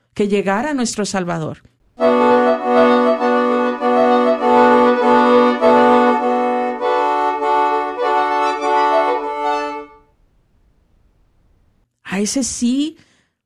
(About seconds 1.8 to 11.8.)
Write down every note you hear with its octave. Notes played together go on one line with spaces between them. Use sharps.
B3 D4 F#4 E5
A4
B4
E5
B3 D4 F#4
E5
F#5
E5
B3 D4 F#4 A5
D5
A4
B4
B3 D4 F#4 D5
E5
F#5
E5
B3 D4 F#4 A4 D5
B4
A4
B4
B4
B3 D4 F#4 A4
B4
A4
B4
D5
B3 D4 F#4 A4 E5
D5
B4
A4
B3 D4 F#4 A4
D4 F#4 A4 B4
D4 F#4 A4
A4
B4
D4 F#4 A4 D5
F#5
A5
E6
D6
D4 F#4 A4 D6
B5
E5
B4
D4 A4
F#5
A5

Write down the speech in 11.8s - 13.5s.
A ese sí,